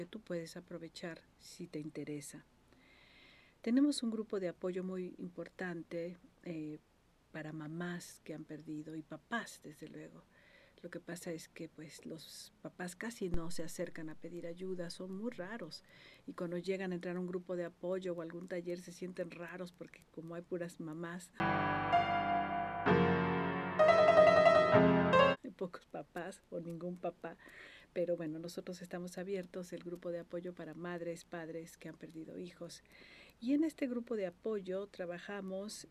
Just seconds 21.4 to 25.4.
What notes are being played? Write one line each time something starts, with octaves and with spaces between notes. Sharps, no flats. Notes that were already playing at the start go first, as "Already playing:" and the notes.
Already playing: G1 G2 E3
F5
F#2 C#3 F3 A#3
D#5
E5
D#5
E5
D#5
E5
D#5
E5
D#5
F2 C3 F3 G#3
C5
C#5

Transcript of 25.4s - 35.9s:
hay pocos papás o ningún papá. Pero bueno, nosotros estamos abiertos, el grupo de apoyo para madres, padres que han perdido hijos. Y en este grupo de apoyo trabajamos,